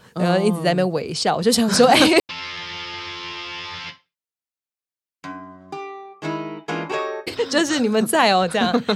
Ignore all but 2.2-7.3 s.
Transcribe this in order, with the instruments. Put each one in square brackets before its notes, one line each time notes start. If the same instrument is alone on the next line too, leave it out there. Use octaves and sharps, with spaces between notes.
[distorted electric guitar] F3 A4
[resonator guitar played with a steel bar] F#2
G4
D#3 G#3 D#4 E4
E3 G#3 A#3 C#4 D4 F4
F#4 G4 A4 B4 C#5 D#5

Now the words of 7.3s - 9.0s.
就是你们在哦，这样。